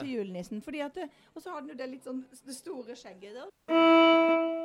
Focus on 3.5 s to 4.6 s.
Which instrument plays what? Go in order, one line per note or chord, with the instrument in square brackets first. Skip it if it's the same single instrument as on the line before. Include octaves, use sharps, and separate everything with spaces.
[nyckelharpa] E4